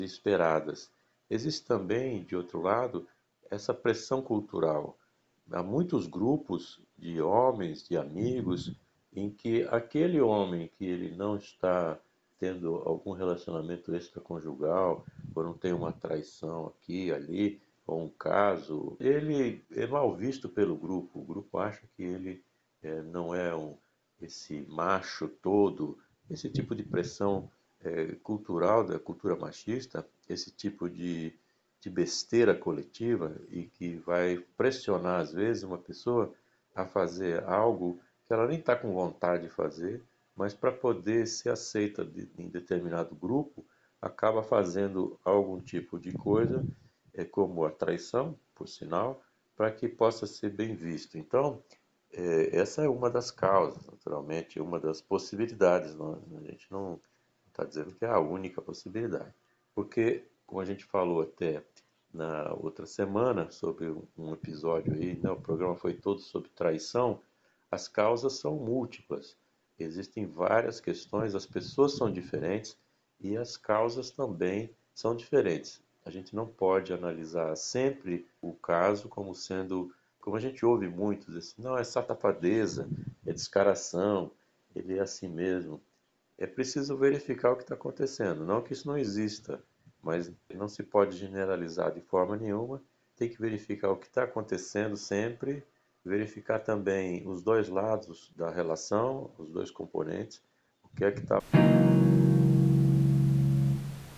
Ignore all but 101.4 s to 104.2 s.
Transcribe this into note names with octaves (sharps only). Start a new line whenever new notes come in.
C#2 E3 F#3 A#3 D#4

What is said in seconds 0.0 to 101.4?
esperadas. Existe também, de outro lado, essa pressão cultural. Há muitos grupos de homens, de amigos, em que aquele homem que ele não está tendo algum relacionamento extraconjugal, ou não tem uma traição aqui, ali, ou um caso, ele é mal visto pelo grupo. O grupo acha que ele é, não é um, esse macho todo, esse tipo de pressão é, cultural da cultura machista, esse tipo de, de besteira coletiva e que vai pressionar às vezes uma pessoa a fazer algo que ela nem está com vontade de fazer mas para poder ser aceita de, em determinado grupo, acaba fazendo algum tipo de coisa, é, como a traição, por sinal, para que possa ser bem visto. Então, é, essa é uma das causas, naturalmente, uma das possibilidades. Não, a gente não está dizendo que é a única possibilidade, porque, como a gente falou até na outra semana sobre um episódio aí, né, o programa foi todo sobre traição, as causas são múltiplas existem várias questões, as pessoas são diferentes e as causas também são diferentes. A gente não pode analisar sempre o caso como sendo, como a gente ouve muito, assim, não, é safadeza, é descaração, ele é assim mesmo. É preciso verificar o que está acontecendo. Não que isso não exista, mas não se pode generalizar de forma nenhuma. Tem que verificar o que está acontecendo sempre, verificar também os dois lados da relação, os dois componentes, o que é que está